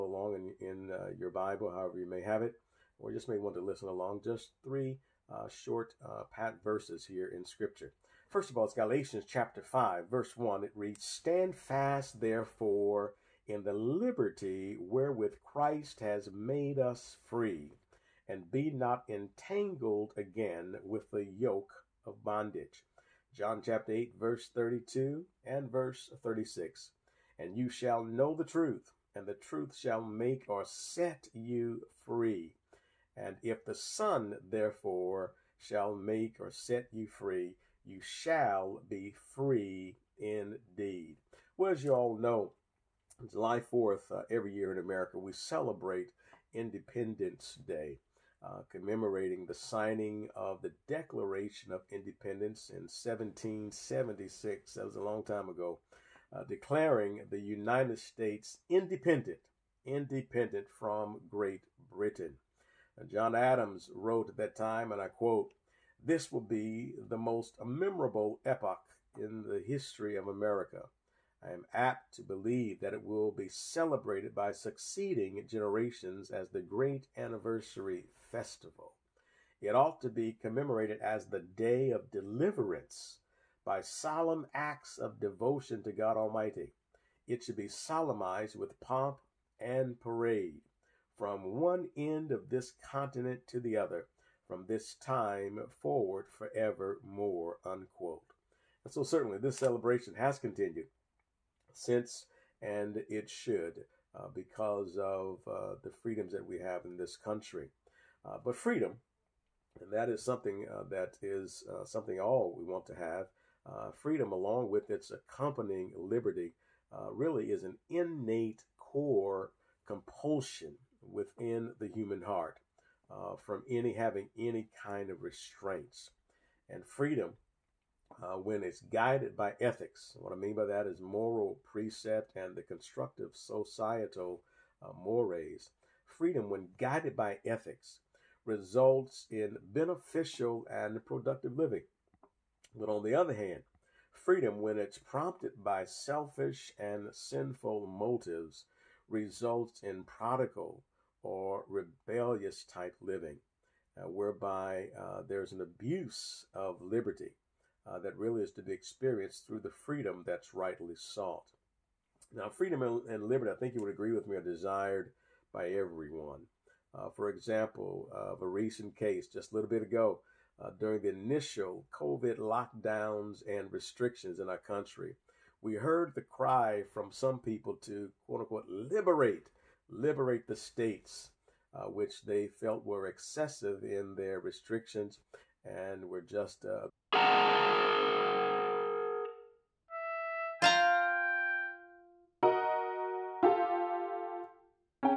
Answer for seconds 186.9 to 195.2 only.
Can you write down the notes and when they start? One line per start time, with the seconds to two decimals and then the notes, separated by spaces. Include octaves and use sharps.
187.14 G#4 A#4 F#5 A5 A#5
189.91 E5
190.62 F4 F5 G5 A#5
192.43 F#4 A#4 D#5 F#5
193.43 F4 G4 A4
195.03 C#4 G#4 G5